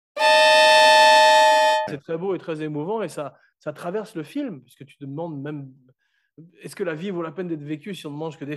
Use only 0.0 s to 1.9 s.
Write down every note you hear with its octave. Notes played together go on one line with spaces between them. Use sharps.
D#5 A5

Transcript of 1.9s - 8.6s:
c'est très beau et très émouvant et ça, ça traverse le film, puisque tu te demandes même, est-ce que la vie vaut la peine d'être vécue si on ne mange que des